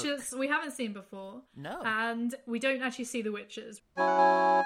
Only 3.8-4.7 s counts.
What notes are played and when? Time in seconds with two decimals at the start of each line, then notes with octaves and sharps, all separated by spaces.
3.97 F#3 C#4 E4 G#5
4.07 F#5
4.18 G#5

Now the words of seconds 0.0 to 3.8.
which is we haven't seen before. No. and we don't actually see the witches.